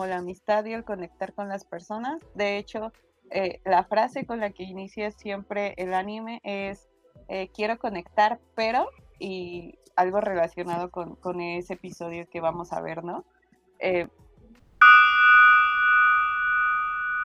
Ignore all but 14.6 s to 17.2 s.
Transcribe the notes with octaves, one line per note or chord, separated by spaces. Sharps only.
D6 D#6 F#6 D7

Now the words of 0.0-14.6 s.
la amistad y el conectar con las personas. De hecho, eh, la frase con la que inicia siempre el anime es eh, quiero conectar, pero y algo relacionado con, con, ese episodio que vamos a ver, ¿no? Eh,